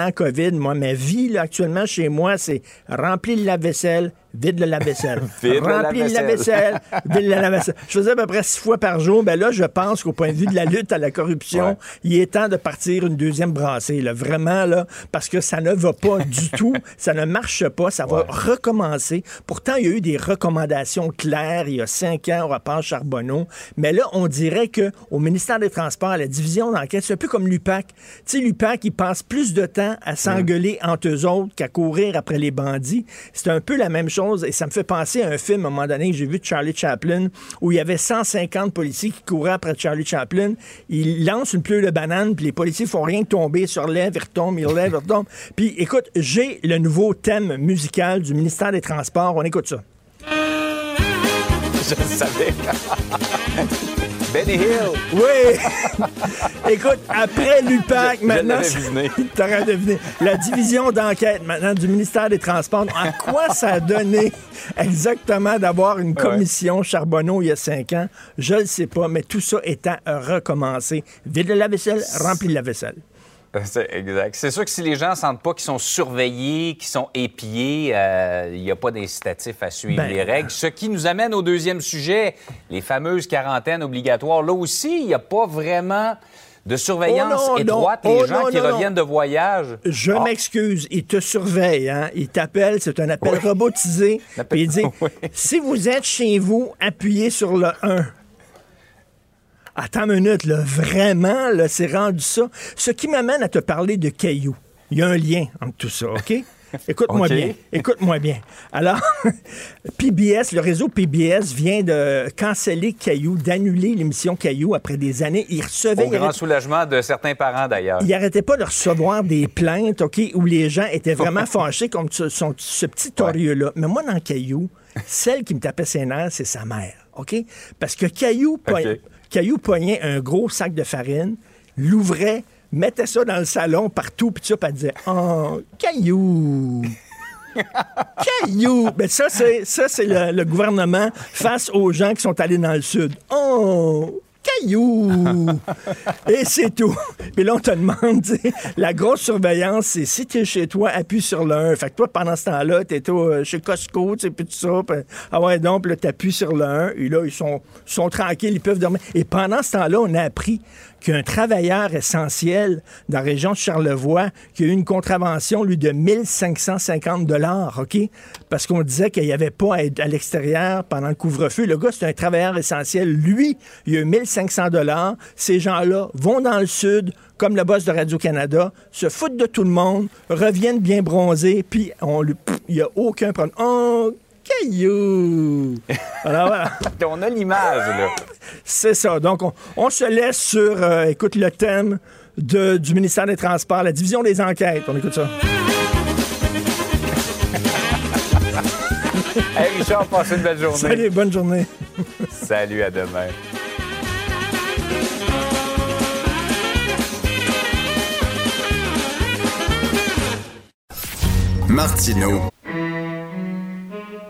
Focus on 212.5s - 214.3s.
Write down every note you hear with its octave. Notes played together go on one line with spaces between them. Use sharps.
E3
F#3
G#3